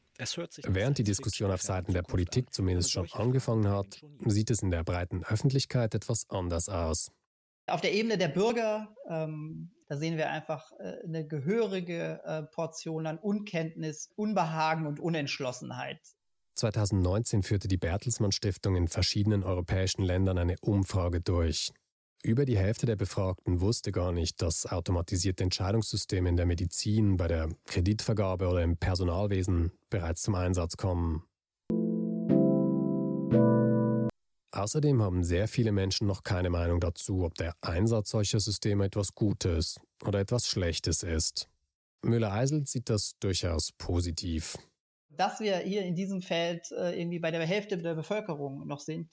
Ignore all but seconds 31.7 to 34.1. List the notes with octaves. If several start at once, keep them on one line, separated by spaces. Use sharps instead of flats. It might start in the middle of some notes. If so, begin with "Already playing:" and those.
Already playing: F3 A3 E4 B4
D3 G3 C4 E4
B2 A3 E4 B4 D5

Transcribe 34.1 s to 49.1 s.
Außerdem haben sehr viele Menschen noch keine Meinung dazu, ob der Einsatz solcher Systeme etwas Gutes oder etwas Schlechtes ist. Müller-Eisel sieht das durchaus positiv dass wir hier in diesem Feld äh, irgendwie bei der Hälfte der Bevölkerung noch sind,